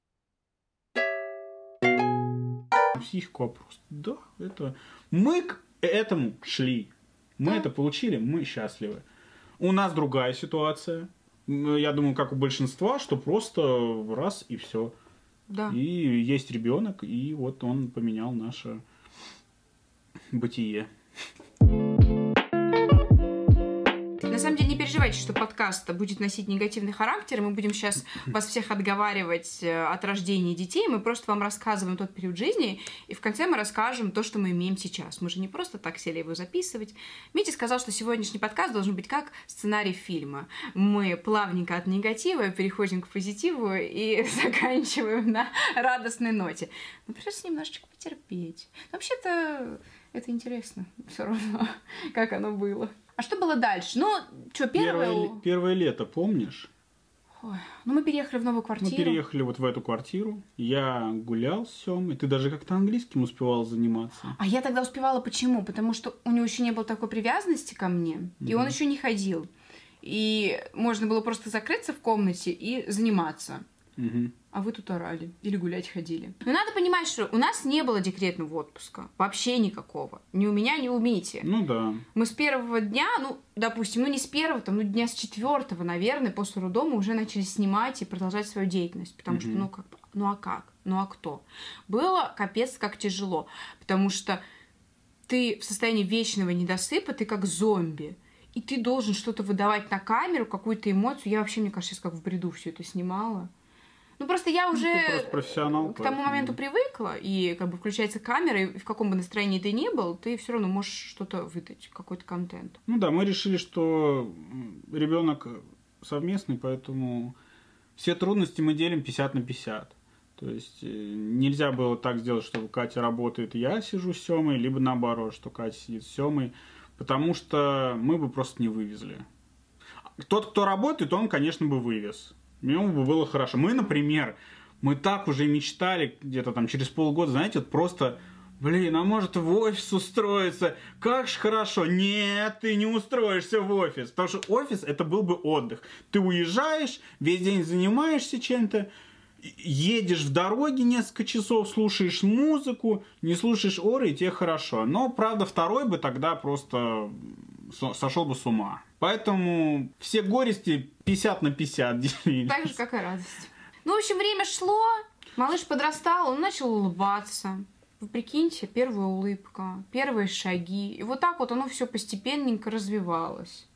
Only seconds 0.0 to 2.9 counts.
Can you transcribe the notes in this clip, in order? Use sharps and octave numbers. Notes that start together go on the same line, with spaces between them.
G4 C#5 E5
B2 F#4 F5
G#4 G#5
A#4 B4 D5 G5